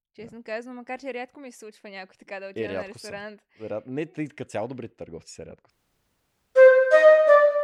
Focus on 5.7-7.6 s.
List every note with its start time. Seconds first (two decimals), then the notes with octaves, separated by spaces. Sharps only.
6.56 C5
6.92 D#5
7.28 D5